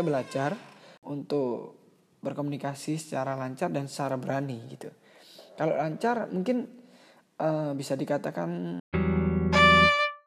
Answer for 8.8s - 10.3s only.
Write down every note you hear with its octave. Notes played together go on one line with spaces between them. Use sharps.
E2 F#3 G3
D5